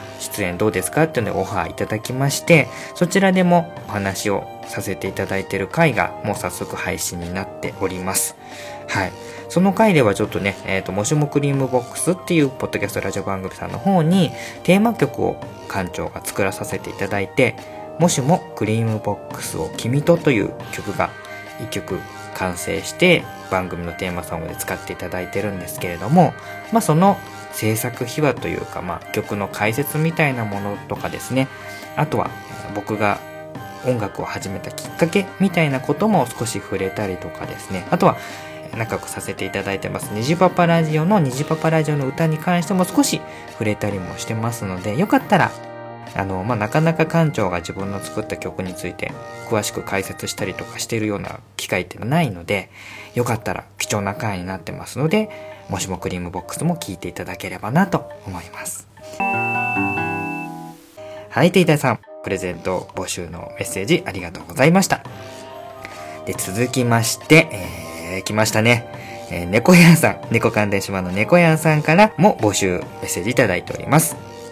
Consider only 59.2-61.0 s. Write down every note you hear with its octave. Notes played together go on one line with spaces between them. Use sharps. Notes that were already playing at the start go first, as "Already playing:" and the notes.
Already playing: G3 A#3 E7
A#2
B3
G2
E3